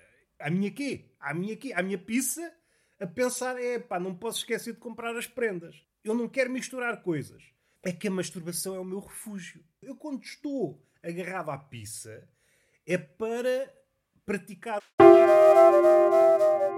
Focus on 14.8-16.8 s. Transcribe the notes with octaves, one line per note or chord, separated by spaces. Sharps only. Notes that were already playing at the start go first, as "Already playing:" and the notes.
F4 G4 E5
D#5
E5
D5
D#5
E5
D#5
D5